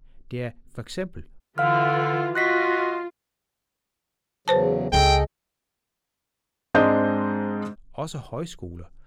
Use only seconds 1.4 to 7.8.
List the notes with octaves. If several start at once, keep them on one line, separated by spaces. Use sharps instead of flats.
D3 E3 F4 F5 F6
F4 F#4 D#5 C6 F#6 A#6 B6
E2 C#3 F#3 B4 C5 A5
C#2 C4 G#4 A4 D#5 G5
G#2 G#3 C4 D4 D#5 G6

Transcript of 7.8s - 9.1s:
også højskoler